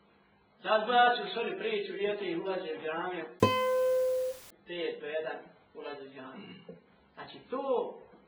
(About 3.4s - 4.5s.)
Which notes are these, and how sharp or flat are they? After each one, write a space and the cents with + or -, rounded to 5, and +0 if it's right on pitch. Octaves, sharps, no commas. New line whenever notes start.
C5 -35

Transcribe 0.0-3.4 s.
Razbaću s oni priču, djete i ulaze u džamiju,